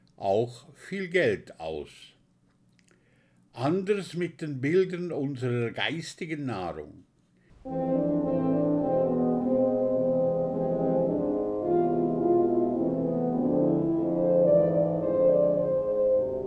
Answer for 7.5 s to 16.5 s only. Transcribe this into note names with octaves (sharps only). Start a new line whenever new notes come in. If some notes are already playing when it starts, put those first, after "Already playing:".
F2 E3 G#3 C4
D4
A2 E3 A3 C4
D4
E2 B2 G#3 C4
B3
B2 G#3 C4
C4
E2 C3 G#3
F2 C3 E3 G#3 C4
C4
G#2 G#3 D4
E2 C3 G#3 F4
E4
B2 G#3 F4
E4
E2 C3 E3 A3 C4
B3
D2 D3 F3 G#3 C4
E4
F2 D3 G#3
C5
G#2 E3 A3 D5
D5
F2 D3 G#3 C5
D5
G#2 G#3 C5
C5
D2 C3